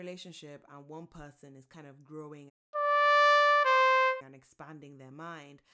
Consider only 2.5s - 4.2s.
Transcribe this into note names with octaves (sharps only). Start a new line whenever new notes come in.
D5
C5